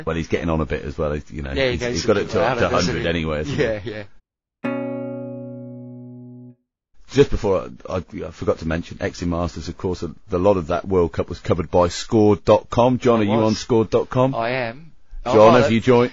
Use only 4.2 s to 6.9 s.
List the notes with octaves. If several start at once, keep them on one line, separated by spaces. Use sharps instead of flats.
B2 C#4